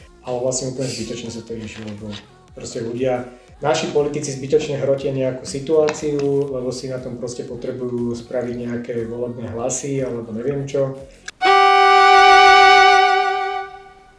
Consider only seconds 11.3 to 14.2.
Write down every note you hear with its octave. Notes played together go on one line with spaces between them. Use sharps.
G4 F#5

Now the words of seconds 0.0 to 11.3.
ale vlastne úplne zbytočne sa to rieši, lebo proste ľudia, naši politici zbytočne hrotia nejakú situáciu, lebo si na tom proste potrebujú spraviť nejaké volebné hlasy alebo neviem čo.